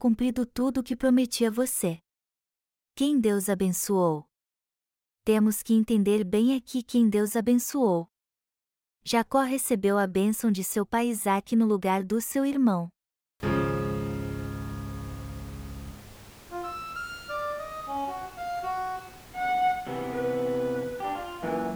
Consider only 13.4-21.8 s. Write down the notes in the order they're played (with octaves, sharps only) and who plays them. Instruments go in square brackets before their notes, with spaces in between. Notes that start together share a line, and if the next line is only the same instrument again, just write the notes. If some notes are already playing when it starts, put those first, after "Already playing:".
[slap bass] G#1 C#2 [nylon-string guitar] G#2 [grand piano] C#3 F3
[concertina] F4
E6
F6
D5
D#5
C#4
F#4
F5
F#4
[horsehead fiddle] F#5
[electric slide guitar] C3 E3 B3
[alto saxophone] B4
[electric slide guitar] D4 G4
F4
[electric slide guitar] F#2 A#2 [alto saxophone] E3